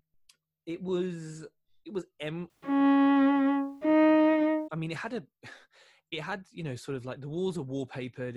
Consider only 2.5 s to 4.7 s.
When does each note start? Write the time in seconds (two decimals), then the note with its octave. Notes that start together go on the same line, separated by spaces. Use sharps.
2.67 C#4
3.86 D#4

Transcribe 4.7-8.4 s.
I mean, it had a it had you know sort of like the walls are wallpapered.